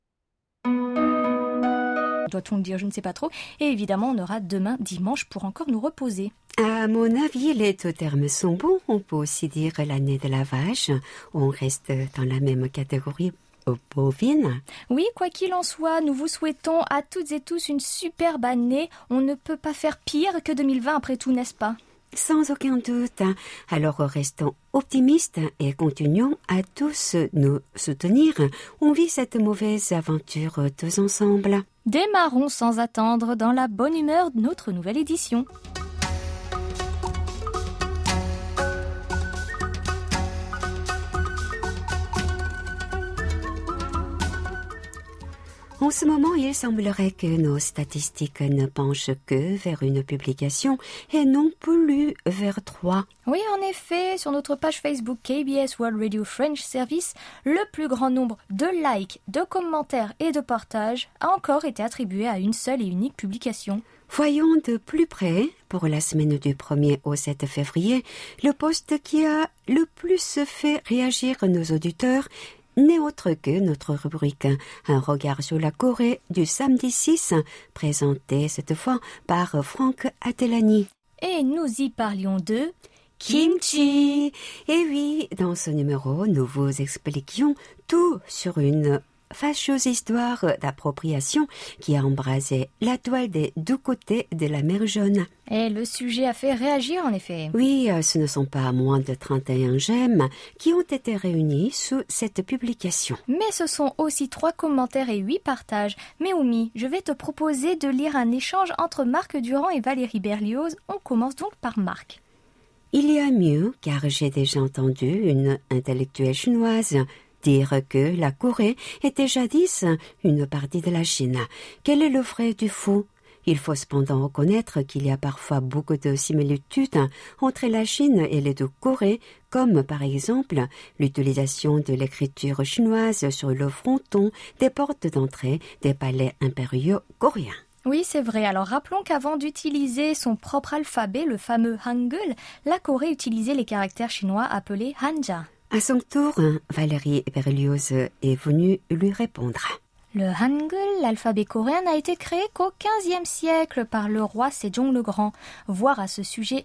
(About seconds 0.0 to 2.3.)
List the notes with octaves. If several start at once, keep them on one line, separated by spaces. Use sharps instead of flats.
B3
D#4
B3
F#5
D#5